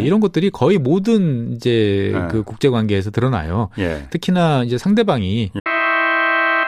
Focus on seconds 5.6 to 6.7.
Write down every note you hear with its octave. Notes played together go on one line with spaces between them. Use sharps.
E4 D#5 E5 G5 C6 C#6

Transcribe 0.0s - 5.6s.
이런 것들이 거의 모든 이제 예. 그 국제 관계에서 드러나요. 예. 특히나 이제 상대방이 예.